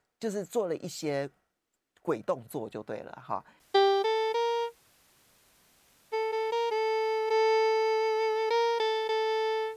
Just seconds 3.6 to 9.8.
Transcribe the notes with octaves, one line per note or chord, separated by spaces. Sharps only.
G4
A4
A#4
A4
A4
A#4
A4
A4
A#4
A4
A4